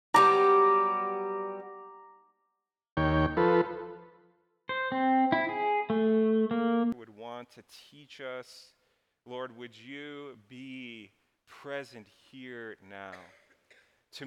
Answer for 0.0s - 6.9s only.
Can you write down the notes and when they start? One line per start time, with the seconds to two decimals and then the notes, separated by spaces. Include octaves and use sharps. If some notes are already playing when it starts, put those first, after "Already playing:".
0.14 F#3 G3 B3 A#5 D6
2.97 D#2 C#5 G5
3.37 F3 A4 B4
4.69 C5
4.92 C4
5.32 E4
5.49 G#4
5.90 A3
6.51 A#3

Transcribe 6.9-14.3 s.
would want to teach us? Lord, would you be present here now to